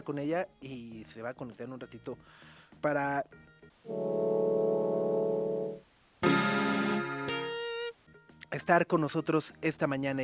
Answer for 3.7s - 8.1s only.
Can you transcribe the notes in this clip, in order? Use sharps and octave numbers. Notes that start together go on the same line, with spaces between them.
D3 E3 F#3 G#3 A3
C#3 F3 G3 G#3
A#4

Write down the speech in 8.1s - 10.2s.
estar con nosotros esta mañana.